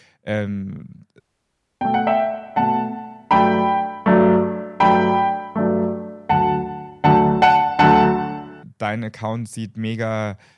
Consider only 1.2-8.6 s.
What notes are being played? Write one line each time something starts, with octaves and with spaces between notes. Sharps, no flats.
B2 A3 G5
F#5
E5 G5
B2 A3 F#5 A5
G2 F#3 A3 G5 B5
G2 F#3 A3
G2 F#3 A3 G5 B5
G2 F#3 A3
D2 D3 F#3 A3 F#5 A5
D2 D3 F#3 A3 F#5 A5
F#5 A5
D2 D3 F#3 A3 F#5 A5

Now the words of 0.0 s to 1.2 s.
ähm,